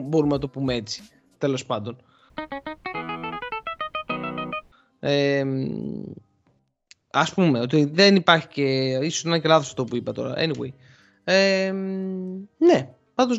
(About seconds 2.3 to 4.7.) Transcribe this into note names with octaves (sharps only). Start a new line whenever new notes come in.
D#4
C#4
D#4
F#4
E3 B3 G#4
G#4
A4
G#4
B4
A4
E5
D#5
D#5
D#3 F#3 B3 D#5
E5
D#5
D#5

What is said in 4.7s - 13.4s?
Ε, ας πούμε ότι δεν υπάρχει και ίσως να είναι και λάθος αυτό που είπα τώρα anyway ε, ναι πάντως